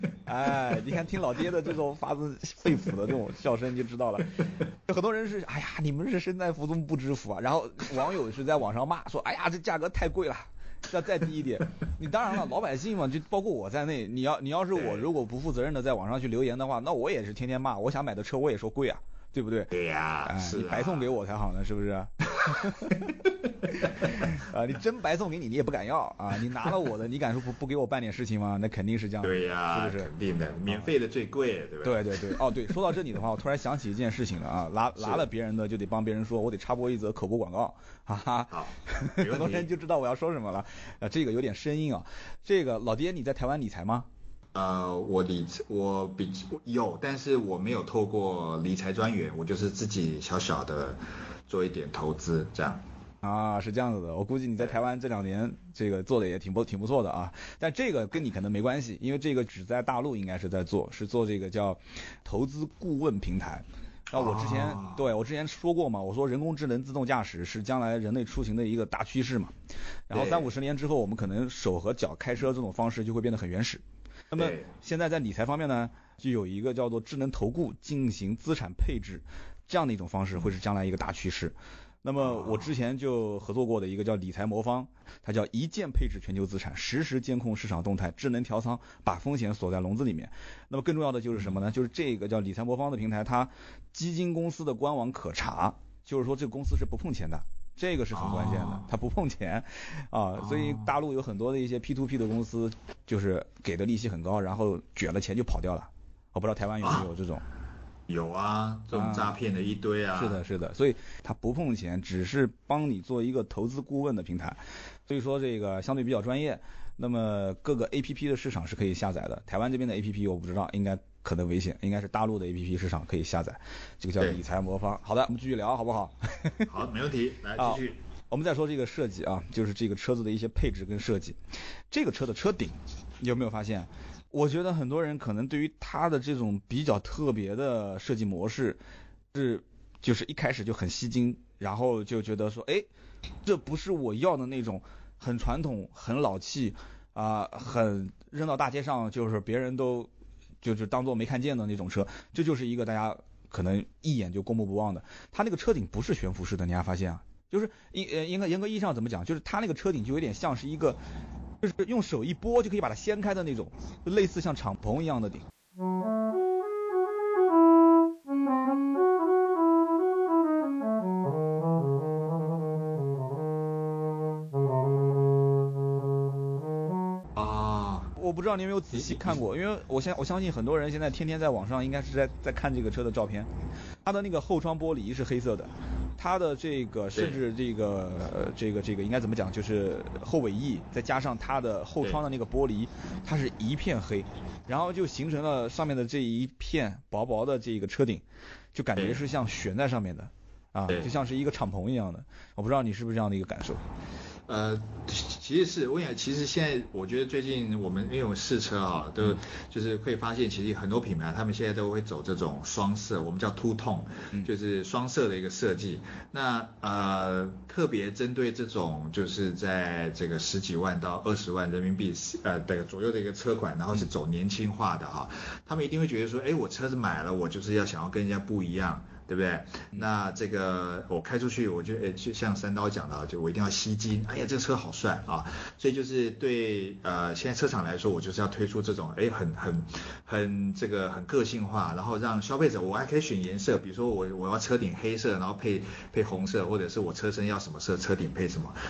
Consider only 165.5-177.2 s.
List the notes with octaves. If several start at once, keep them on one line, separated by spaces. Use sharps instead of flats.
F#3
A3
F#4
G#4
F#4
G#4
G#4
F#4
E4
C#4
C4
C#4
F#4
E4
F#4
F#4
E4
E4
F#4
F#4
E4
D#4
C#4
A3
F#3
C#3
D#3
E3
C#3
D#3
D#3
E3
D#3
E3
D#3
D#3
C#3
C3
C#3
D#3
C#3
C3
C#3
C#3
C#3
C#3
C#3
C#3
D#3
F#3